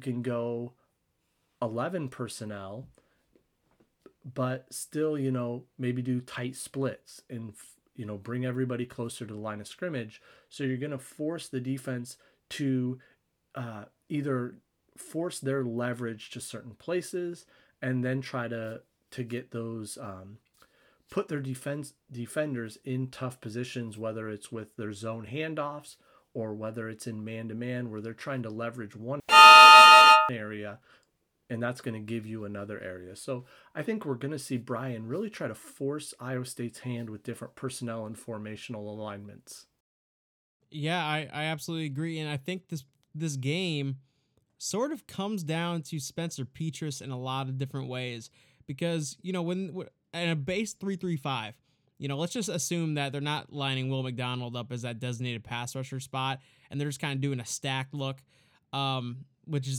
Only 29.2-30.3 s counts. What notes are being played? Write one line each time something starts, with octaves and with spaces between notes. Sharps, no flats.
D#5 A5 F6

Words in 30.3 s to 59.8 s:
area and that's going to give you another area. So I think we're going to see Brian really try to force Iowa State's hand with different personnel and formational alignments. Yeah, I, I absolutely agree. And I think this this game sort of comes down to Spencer Petras in a lot of different ways. Because, you know, when in a base 335, you know, let's just assume that they're not lining Will McDonald up as that designated pass rusher spot, and they're just kind of doing a stacked look, um, which is